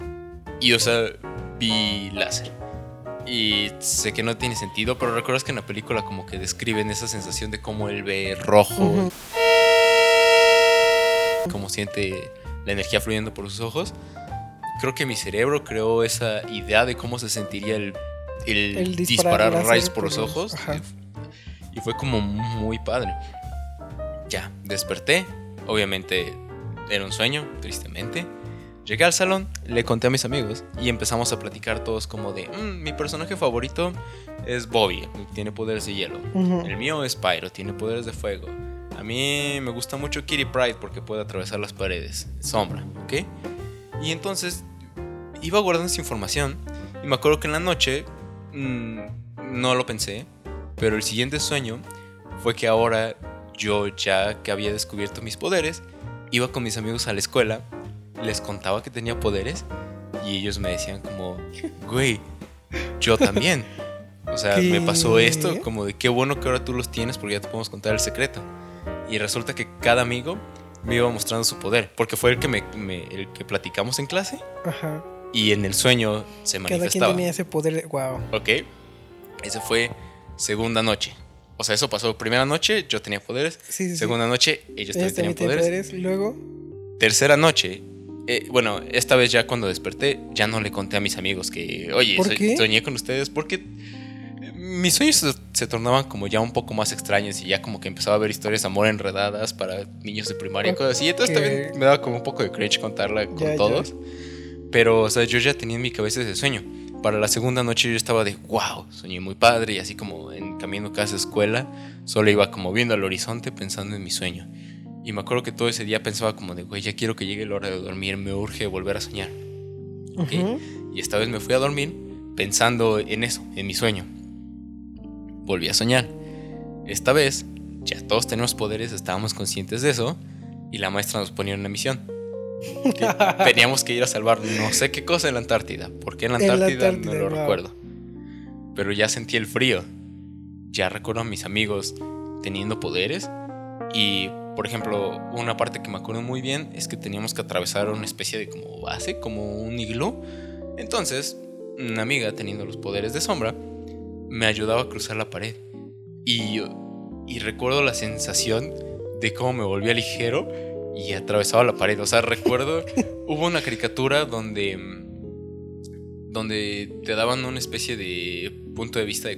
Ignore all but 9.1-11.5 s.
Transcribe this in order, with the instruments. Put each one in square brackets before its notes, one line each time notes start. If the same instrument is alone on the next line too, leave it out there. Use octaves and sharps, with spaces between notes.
[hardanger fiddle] A#4 E5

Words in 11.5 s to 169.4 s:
y cómo siente la energía fluyendo por sus ojos. Creo que mi cerebro creó esa idea de cómo se sentiría el, el, El disparar rayos por los ojos. ajá. Y fue como muy padre. Ya, desperté. Obviamente era un sueño, tristemente. Llegué al salón, le conté a mis amigos y empezamos a platicar todos como de, "Mm, mi personaje favorito es Bobby, tiene poderes de hielo. El mío es Pyro, tiene poderes de fuego. A mí me gusta mucho Kitty Pride porque puede atravesar las paredes. Sombra, ¿ok? Y entonces iba guardando esa información y me acuerdo que en la noche mm, no lo pensé, pero el siguiente sueño fue que ahora yo ya que había descubierto mis poderes, iba con mis amigos a la escuela, les contaba que tenía poderes y ellos me decían como, güey, yo también. O sea, me pasó esto, como de qué bueno que ahora tú los tienes porque ya te podemos contar el secreto. Y resulta que cada amigo me iba mostrando su poder, porque fue el que, me, me- el que platicamos en clase Ajá. Y en el sueño se Cada quien manifestaba. tenía ese poder de. Wow. Ok, esa fue segunda noche. O sea, eso pasó primera noche, yo tenía poderes. Sí, sí, sí. Segunda noche, ellos también tenían poderes. poderes. Luego. Tercera noche, eh, bueno, esta vez ya cuando desperté, ya no le conté a mis amigos que, oye, soñé con ustedes porque eh, mis sueños se, se tornaban como ya un poco más extraños y ya como que empezaba a ver historias de amor enredadas para niños de primaria y cosas así. Entonces Ok. también me daba como un poco de cringe contarla con Ya, ya. Pero, o sea, yo ya tenía en mi cabeza ese sueño. Para la segunda noche yo estaba de, wow, soñé muy padre y así como en camino casa escuela, solo iba como viendo al horizonte pensando en mi sueño. Y me acuerdo que todo ese día pensaba como de, güey, ya quiero que llegue la hora de dormir, me urge volver a soñar. Ok. Ujú. Y esta vez me fui a dormir pensando en eso, en mi sueño. Volví a soñar. Esta vez, ya todos tenemos poderes, estábamos conscientes de eso, y la maestra nos ponía una misión. Teníamos que ir a salvar no sé qué cosa en la Antártida. ¿Por qué en la En la Antártida? Antártida, no lo wow. recuerdo. Pero ya sentí el frío. Ya recuerdo a mis amigos teniendo poderes. Y, por ejemplo, una parte que me acuerdo muy bien es que teníamos que atravesar una especie de como base, como un iglú. Entonces, una amiga teniendo los poderes de sombra me ayudaba a cruzar la pared. Y, y recuerdo la sensación de cómo me volvía ligero y atravesaba la pared. O sea, recuerdo, hubo una caricatura donde, mm, donde te daban una especie de punto de vista de